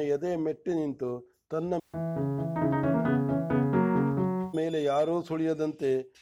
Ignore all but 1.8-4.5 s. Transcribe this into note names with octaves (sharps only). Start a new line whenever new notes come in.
E3
C#3
E3
D#4
C#3 E4
D#4
E3 C#4
A#3
C#3 B3
E3 C#4
C#3 B3
F#3 A#3
C#3
F#3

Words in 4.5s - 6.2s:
ಮೇಲೆ ಯಾರೂ ಸುಳಿಯದಂತೆ